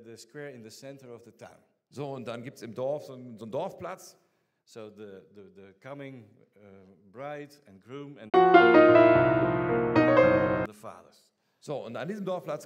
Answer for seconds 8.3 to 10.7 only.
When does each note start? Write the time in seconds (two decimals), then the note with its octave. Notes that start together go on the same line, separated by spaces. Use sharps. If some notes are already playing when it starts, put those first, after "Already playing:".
8.34 F3 F#4 F#5
8.54 F4 F5
8.60 A#3
8.74 D#4 D#5
8.88 A#2
8.95 E4 E5
9.15 C2
9.42 F3
9.69 A#3
9.95 B2 D#4 D#5
10.08 C#5
10.17 C5
10.23 F#1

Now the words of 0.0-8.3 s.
the square in the center of the town. So, und dann gibt es im Dorf so einen, so einen Dorfplatz. So the, the, the coming uh, bride and groom and